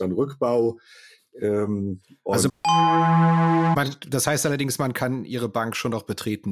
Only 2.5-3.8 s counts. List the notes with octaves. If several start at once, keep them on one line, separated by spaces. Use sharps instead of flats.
E3 G#5 C6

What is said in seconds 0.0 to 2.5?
dann Rückbau. Ähm, also